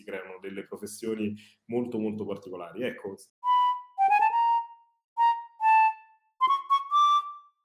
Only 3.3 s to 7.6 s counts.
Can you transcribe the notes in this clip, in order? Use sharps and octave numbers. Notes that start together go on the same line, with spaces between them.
B5
G5
G#5
A5
A#5
A#5
A5
C6
C#6
C#6
D6